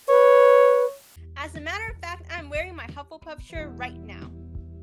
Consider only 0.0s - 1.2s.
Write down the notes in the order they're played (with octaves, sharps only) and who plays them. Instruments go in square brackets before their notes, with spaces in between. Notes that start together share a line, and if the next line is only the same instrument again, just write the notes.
[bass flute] B4 [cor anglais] C#5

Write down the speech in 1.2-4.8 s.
As a matter of fact, I'm wearing my Hufflepuff shirt right now.